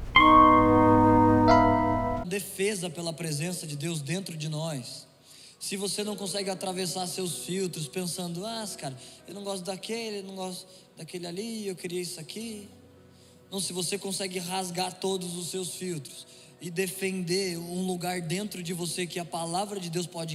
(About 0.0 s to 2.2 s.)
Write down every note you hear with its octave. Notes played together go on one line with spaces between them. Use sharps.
G#2 B3 D#4 C6 C#6
E5 F5 B5